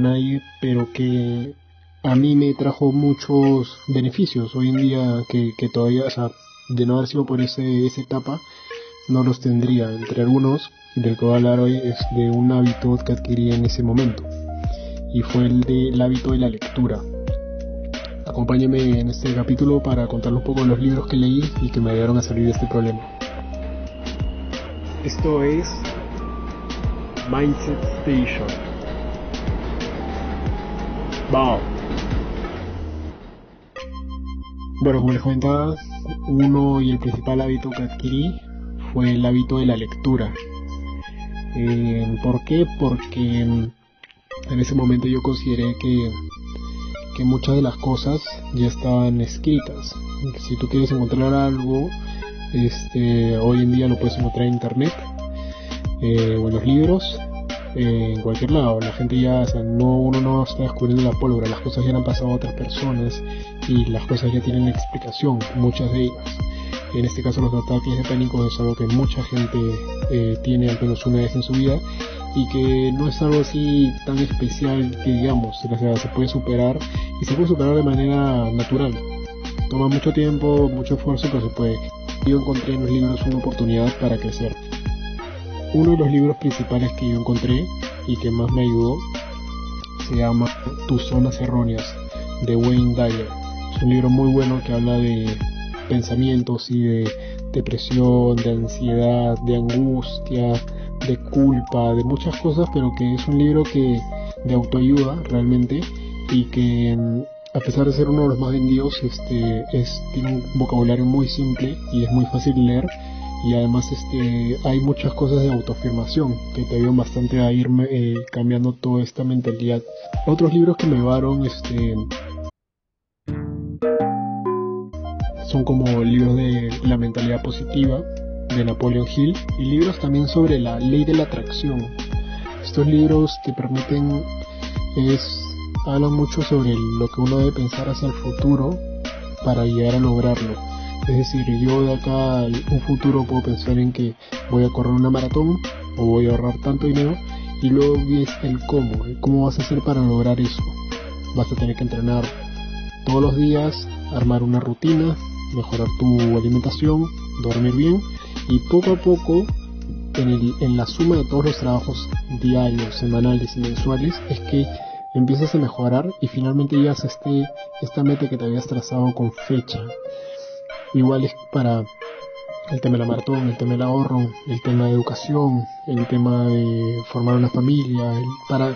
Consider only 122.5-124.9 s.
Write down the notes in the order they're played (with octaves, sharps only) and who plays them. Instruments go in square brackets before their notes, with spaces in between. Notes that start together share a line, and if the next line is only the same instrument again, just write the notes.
[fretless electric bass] E2 A2 D3
[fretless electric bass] B3 [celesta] A#4 D#5
[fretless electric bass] A#2 G#3 C#4 [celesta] G5
[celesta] F#4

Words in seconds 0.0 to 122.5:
a nadie, pero que a mí me trajo muchos beneficios hoy en día que, que todavía, o sea, de no haber sido por ese, esa etapa, no los tendría. Entre algunos, del que voy a hablar hoy es de un hábito que adquirí en ese momento y fue el del hábito de la lectura. Acompáñenme en este capítulo para contarles un poco de los libros que leí y que me ayudaron a salir de este problema. Esto es Mindset Station. Wow. Bueno, como les comentaba, uno y el principal hábito que adquirí fue el hábito de la lectura. Eh, ¿Por qué? Porque en ese momento yo consideré que, que muchas de las cosas ya estaban escritas. Si tú quieres encontrar algo, este, hoy en día lo puedes encontrar en internet eh, o en los libros, eh, en cualquier lado. La gente ya, o sea, no, uno no está descubriendo la pólvora, las cosas ya han pasado a otras personas y las cosas ya tienen explicación, muchas de ellas. En este caso los ataques de pánico es algo que mucha gente eh, tiene al menos una vez en su vida y que no es algo así tan especial que digamos, o sea, se puede superar y se puede superar de manera natural. Toma mucho tiempo, mucho esfuerzo, pero se puede. Yo encontré en los libros una oportunidad para crecer. Uno de los libros principales que yo encontré y que más me ayudó se llama Tus zonas erróneas de Wayne Dyer. Es un libro muy bueno que habla de pensamientos y de depresión, de ansiedad, de angustia, de culpa, de muchas cosas, pero que es un libro que de autoayuda realmente y que a pesar de ser uno de los más vendidos, este es tiene un vocabulario muy simple y es muy fácil leer y además este hay muchas cosas de autoafirmación que te ayudan bastante a irme eh, cambiando toda esta mentalidad. Otros libros que me llevaron este